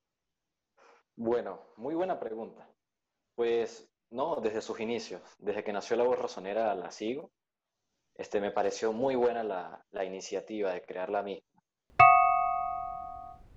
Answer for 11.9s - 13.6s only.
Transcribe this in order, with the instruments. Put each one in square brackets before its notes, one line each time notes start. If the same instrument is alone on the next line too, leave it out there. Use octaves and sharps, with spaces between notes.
[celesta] F5 F#5 C#6 D#6 C#7 E7